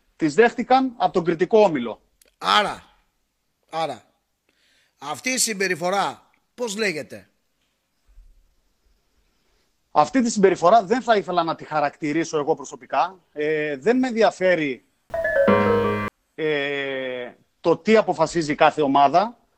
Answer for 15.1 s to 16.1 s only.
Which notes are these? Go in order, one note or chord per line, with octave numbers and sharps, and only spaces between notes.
E5
D#5
C#5
G#2 B4
A#4
G#4